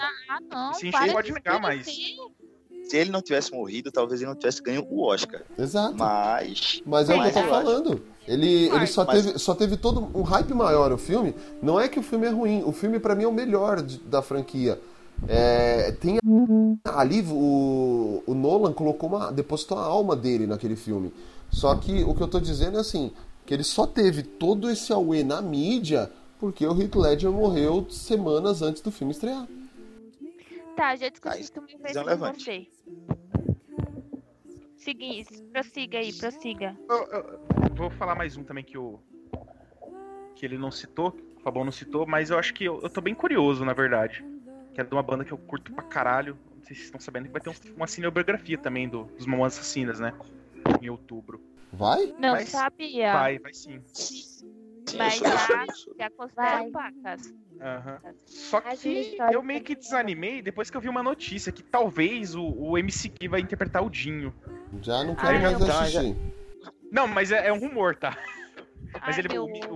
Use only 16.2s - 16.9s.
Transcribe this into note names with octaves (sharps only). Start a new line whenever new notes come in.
A3
B3
A3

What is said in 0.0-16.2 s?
Ah, não, Sim, gente pode de negar, mas-. Se ele não tivesse morrido, talvez ele não tivesse ganho o Oscar. Exato. Mas. Mas é o que eu tô falando. Ele, ele só, Mas- teve, só teve todo um hype maior o filme. Não é que o filme é ruim. O filme, pra mim, é o melhor de- da franquia. É, tem